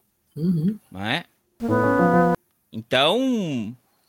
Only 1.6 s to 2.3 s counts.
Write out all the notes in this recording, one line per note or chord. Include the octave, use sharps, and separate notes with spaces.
A#3
A2 B3
C#4
F3
F3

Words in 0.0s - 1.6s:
Uhum. Não é?